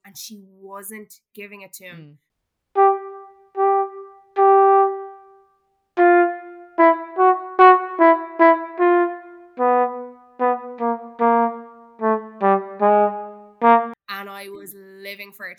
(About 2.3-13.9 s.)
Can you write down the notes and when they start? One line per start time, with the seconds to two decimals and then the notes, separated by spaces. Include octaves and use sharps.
2.76 G4
3.57 G4
4.37 G4
5.98 F4
6.79 E4
7.18 F#4
7.59 F#4
7.99 E4
8.40 E4
8.79 F4
9.59 B3
10.40 B3
10.80 A#3
11.20 A#3
12.01 A3
12.42 G3
12.81 G#3
13.62 A#3